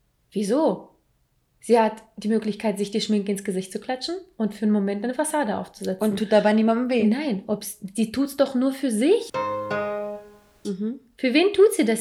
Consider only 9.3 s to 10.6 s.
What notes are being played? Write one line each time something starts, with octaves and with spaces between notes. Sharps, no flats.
G#2 C5
G#3 D#5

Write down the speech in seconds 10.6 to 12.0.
Mhm. Für wen tut sie das?